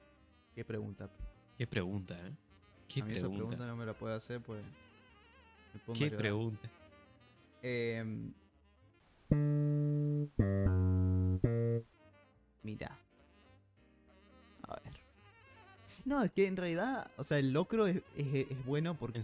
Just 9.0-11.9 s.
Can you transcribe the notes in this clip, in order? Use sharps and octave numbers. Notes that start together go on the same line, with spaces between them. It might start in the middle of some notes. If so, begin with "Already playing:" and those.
D3
G2
F#2
A#2